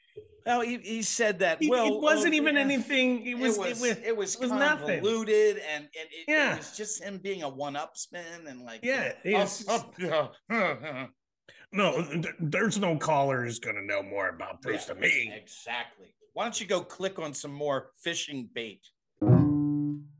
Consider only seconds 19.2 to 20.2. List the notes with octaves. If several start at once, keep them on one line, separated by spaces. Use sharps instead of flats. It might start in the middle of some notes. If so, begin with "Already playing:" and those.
G#2
B2
F2
D3